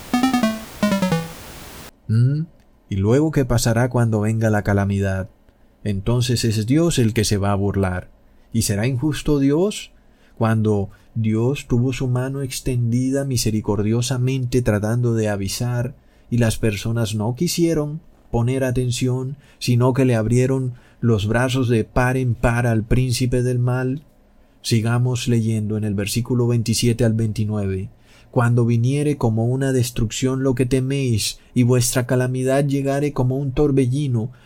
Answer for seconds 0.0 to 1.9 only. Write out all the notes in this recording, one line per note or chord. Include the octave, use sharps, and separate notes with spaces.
B3
C4
B3
A3
G#3
G3
F#3
E3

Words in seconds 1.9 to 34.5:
¿Mm? Y luego qué pasará cuando venga la calamidad entonces es Dios el que se va a burlar. ¿Y será injusto Dios? Cuando Dios tuvo su mano extendida misericordiosamente tratando de avisar y las personas no quisieron poner atención, sino que le abrieron los brazos de par en par al príncipe del mal. Sigamos leyendo en el versículo 27 al 29 cuando viniere como una destrucción lo que teméis, y vuestra calamidad llegare como un torbellino,